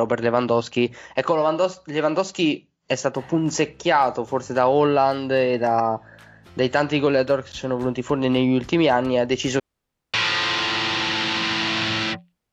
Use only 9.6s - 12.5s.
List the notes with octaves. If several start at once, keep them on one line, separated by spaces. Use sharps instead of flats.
A2 F3